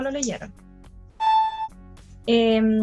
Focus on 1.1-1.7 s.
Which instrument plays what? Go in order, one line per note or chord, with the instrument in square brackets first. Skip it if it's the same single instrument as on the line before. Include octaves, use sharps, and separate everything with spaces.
[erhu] A5